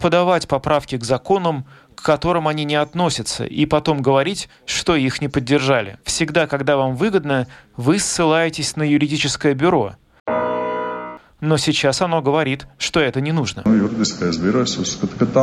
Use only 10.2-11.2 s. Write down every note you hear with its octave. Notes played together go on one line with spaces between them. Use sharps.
B1 F2 B4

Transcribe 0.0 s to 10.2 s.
подавать поправки к законам, к которым они не относятся, и потом говорить, что их не поддержали. Всегда, когда вам выгодно, вы ссылаетесь на юридическое бюро.